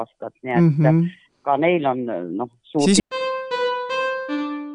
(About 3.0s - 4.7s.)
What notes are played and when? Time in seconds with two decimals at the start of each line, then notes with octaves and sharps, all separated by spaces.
3.12 C5
3.51 B4
3.90 C5
4.29 D4